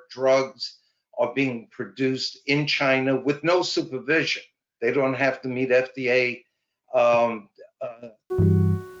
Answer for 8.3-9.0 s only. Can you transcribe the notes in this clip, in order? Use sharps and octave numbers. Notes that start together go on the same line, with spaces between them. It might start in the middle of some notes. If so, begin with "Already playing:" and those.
Already playing: F#4
G2 E3 G3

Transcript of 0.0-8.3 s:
drugs are being produced in China with no supervision. They don't have to meet FDA um, uh,